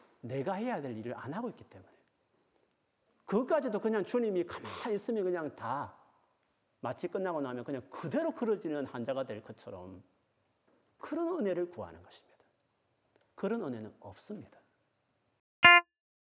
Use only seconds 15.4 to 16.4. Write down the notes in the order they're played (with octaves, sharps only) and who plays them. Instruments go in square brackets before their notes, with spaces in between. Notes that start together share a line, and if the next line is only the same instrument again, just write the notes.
[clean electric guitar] F4